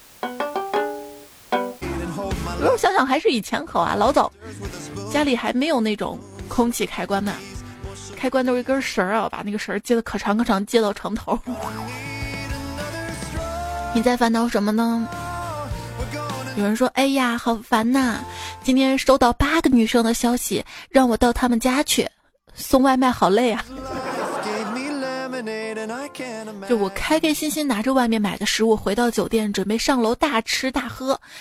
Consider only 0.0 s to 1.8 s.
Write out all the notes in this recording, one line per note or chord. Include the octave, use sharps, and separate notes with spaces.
B3
D4
G4
D4 G#4
G3 B3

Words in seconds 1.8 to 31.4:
我想想还是以前好啊，老早家里还没有那种空气开关呢。开关都是一根绳儿啊，把那个绳儿接的可长可长，接到床头。你在烦恼什么呢？有人说：“哎呀，好烦呐！今天收到八个女生的消息，让我到他们家去送外卖，好累啊！”就我开开心心拿着外面买的食物回到酒店，准备上楼大吃大喝。